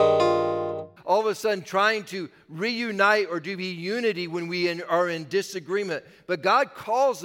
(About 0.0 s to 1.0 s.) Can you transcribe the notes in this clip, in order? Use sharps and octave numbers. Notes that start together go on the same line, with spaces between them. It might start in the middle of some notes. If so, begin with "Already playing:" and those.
Already playing: G2 D#3 G#3
F4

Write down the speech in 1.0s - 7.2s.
all of a sudden trying to reunite or to be unity when we in, are in disagreement. But God calls